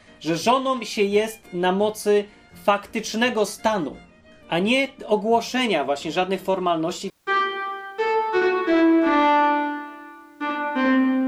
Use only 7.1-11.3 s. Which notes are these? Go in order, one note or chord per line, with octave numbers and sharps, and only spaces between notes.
G4
A4
F#4
E4
D4
D4
C4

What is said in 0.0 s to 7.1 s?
że żoną się jest na mocy faktycznego stanu a nie ogłoszenia właśnie żadnych formalności.